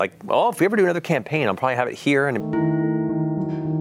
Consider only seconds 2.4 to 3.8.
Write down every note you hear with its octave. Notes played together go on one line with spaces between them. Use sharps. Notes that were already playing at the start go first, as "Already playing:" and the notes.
Already playing: D#3 A3
D#3 E4
A3
D#3
F#3
D#3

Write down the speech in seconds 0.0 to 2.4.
Like, oh, if we ever do another campaign, I'll probably have it here, and it'd